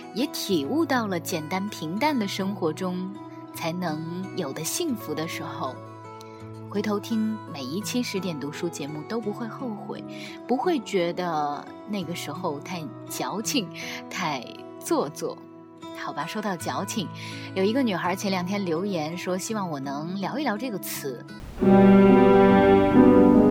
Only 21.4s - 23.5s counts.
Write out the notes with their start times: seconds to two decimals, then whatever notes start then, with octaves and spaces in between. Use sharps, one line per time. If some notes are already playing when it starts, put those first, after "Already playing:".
21.61 B2 G3
22.05 F#3 B3
22.48 G2
22.91 D3 F#3 B3
23.35 G#3